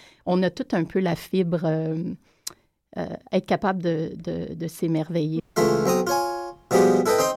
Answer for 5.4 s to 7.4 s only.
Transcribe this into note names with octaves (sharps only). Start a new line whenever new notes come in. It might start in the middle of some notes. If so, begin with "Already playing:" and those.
C#2 E3 A3 F4 F5
B1 C4 A#5 D#6
F4 C#5 G#5
B2 F3 G3 G#3 B3 G4
E4 A4 B4 D#5 G5
C4 D#4 D#5 G5 C6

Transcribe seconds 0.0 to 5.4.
on a tout un peu la fibre euh, euh, être capable de, de, de s'émerveiller.